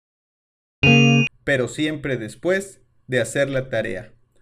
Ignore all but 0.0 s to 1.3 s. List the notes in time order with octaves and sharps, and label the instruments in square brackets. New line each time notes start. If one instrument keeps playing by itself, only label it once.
[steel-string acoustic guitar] C#3 A#3 [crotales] D#7 F7